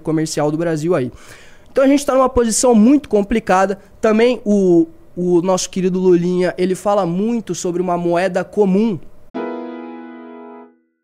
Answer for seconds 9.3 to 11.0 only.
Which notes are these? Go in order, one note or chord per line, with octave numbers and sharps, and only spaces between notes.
B3 E4 F4 G#4 A#4 B4